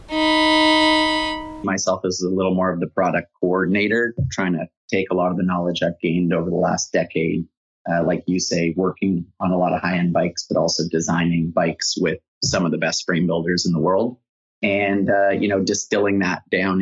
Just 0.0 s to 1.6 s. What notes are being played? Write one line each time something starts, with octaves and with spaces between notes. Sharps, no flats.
D#4 B5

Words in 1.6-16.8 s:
myself as a little more of the product coordinator, trying to take a lot of the knowledge I've gained over the last decade, uh, like you say, working on a lot of high end bikes, but also designing bikes with some of the best frame builders in the world and uh, you know distilling that down